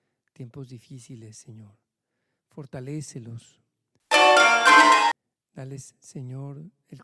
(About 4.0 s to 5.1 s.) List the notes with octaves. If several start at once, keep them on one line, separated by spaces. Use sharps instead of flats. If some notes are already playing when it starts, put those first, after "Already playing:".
F#4 D5 D#5 A5
A#3 F5
A3 D4 C6 G6
E5 A#5 B5
G#5 A#5